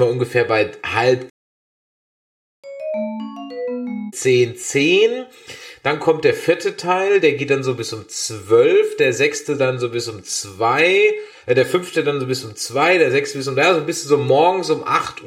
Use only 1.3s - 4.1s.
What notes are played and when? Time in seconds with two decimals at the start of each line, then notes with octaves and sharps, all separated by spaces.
2.64 C#5
2.80 D#5
2.94 A3
3.20 C#4
3.36 F5
3.50 B4
3.68 B3
3.87 G#3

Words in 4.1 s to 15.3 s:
zehn, zehn. Dann kommt der vierte Teil, der geht dann so bis um zwölf, der sechste dann so bis um zwei, äh, der fünfte dann so bis um zwei, der sechste bis um drei, also bis so morgens um 8